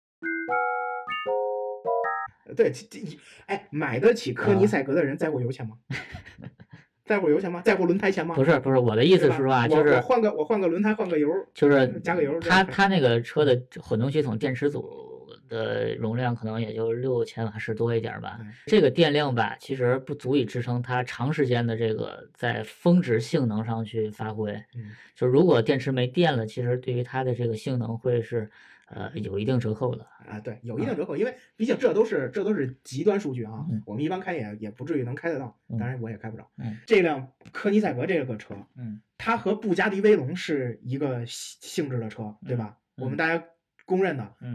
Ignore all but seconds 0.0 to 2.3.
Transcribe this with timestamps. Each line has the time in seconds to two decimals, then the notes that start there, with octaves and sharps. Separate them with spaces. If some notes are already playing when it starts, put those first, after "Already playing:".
0.22 E4 F#6 G6 C7
0.48 B4 F#5 G#5 E6 F6 C#7
1.07 D#6 A6 C#7 F7
1.26 G#4 C5 F#5 A#5
1.85 A#4 C#5 E5 F5 B5
2.04 G5 A#5 D#6 E6 G#6 A#6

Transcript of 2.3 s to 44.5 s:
对，这这哎，买得起科尼赛格的人在乎 油钱吗？在乎油钱吗？在乎轮胎钱吗？不是不是，我的意思是说啊，就是我换个我换个轮胎，换个油，就是加个油这样它它那个车的混动系统电池组的容量可能也就六千瓦时多一点吧嗯。这个电量吧，其实不足以支撑它长时间的这个在峰值性能上去发挥。嗯，就如果电池没电了，其实对于它的这个性能会是呃有一定折扣的。啊，对，有一定折扣，因为毕竟这都是这都是极端数据啊，嗯我们一般开也也不至于能开得到，嗯当然我也开不着。嗯这辆科尼赛格这个车，嗯它和布加迪威龙是一个性性质的车，对吧？嗯我们大家公认的嗯。